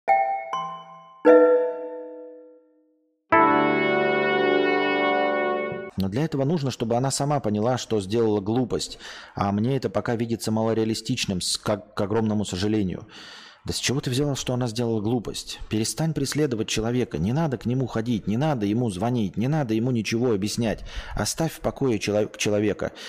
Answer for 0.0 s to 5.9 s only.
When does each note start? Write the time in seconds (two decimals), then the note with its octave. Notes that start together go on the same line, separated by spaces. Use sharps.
0.08 E5 G5
0.53 C6
1.25 D#4 B4 D#5 E5
3.32 D2 G3 E4 F#4 A4